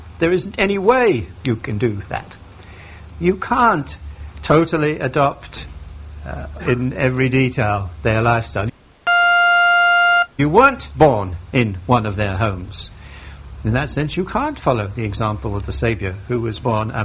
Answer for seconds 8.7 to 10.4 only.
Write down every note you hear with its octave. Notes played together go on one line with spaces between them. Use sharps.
F5